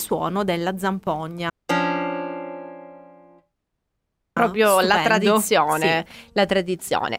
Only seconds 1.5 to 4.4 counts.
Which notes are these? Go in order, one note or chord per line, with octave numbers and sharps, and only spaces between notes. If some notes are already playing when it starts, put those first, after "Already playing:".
F3 C#4 D4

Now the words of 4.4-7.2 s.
Proprio la Stupendo. tradizione, la tradizione.